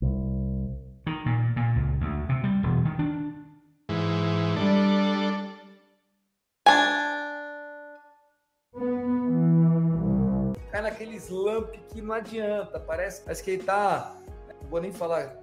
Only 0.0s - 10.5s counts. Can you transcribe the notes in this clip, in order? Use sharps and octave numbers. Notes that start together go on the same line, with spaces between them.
C2
D#3
A#2
A#2
C#2
D2
C3
G3
E1
D#3
D4
G#2 E3
G3 D4 A4
D4 G#5
B3
E3
C2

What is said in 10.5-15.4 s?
cai naquele slump que não adianta. Parece, parece que ele tá não vou nem falar